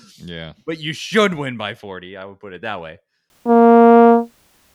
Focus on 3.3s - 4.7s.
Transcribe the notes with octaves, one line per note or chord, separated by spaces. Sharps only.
A#3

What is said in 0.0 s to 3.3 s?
Yeah. but you should win by 40 i would put it that way